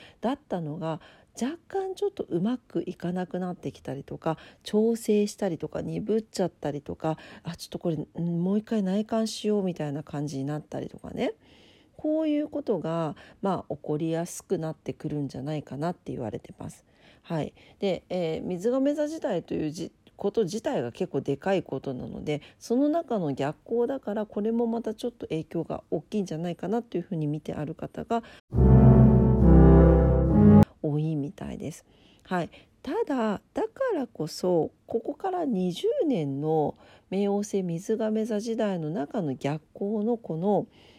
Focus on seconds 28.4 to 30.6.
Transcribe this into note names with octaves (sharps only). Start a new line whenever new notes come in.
C2 B2 F#3 A3
C2 C3 E3
G2 D#3 G#3 C#4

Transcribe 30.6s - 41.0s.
多いみたいです。はい、ただだからこそここから20年の 冥王星水亀座時代の中の逆行のこの、